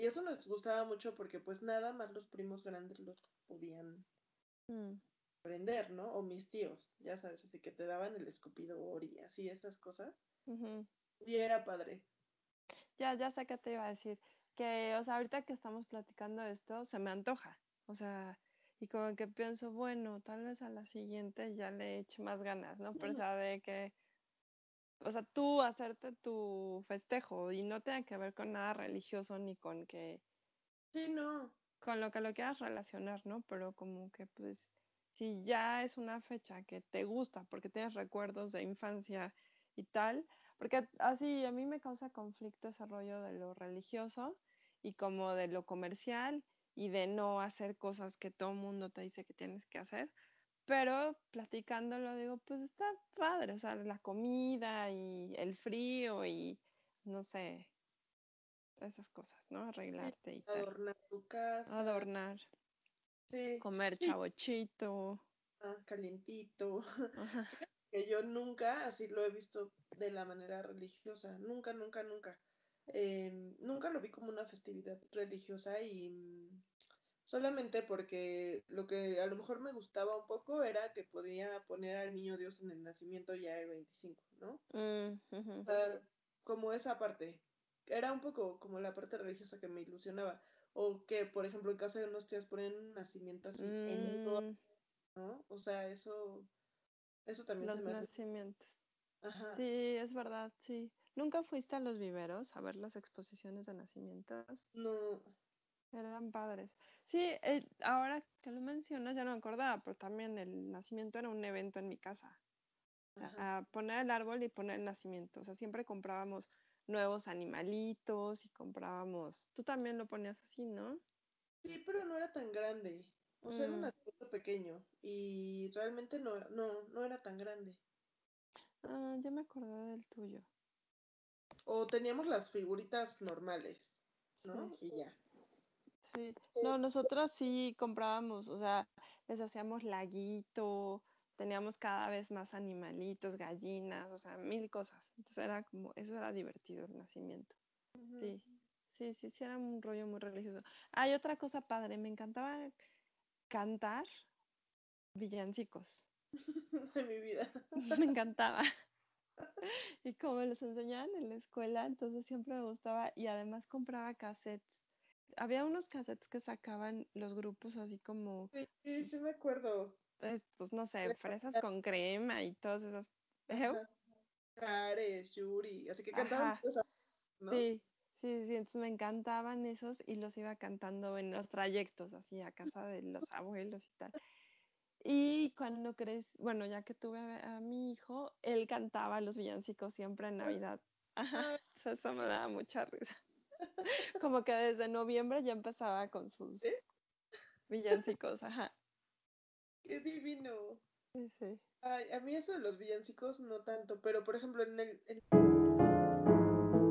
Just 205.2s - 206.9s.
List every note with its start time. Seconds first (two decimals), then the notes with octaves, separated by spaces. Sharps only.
205.32 E2 D3 G#3 E4 G#4
205.79 F2 D3 G#3 D4 F4
206.25 A1 G#2 F3 G#3 E4 G#4
206.73 E3 A3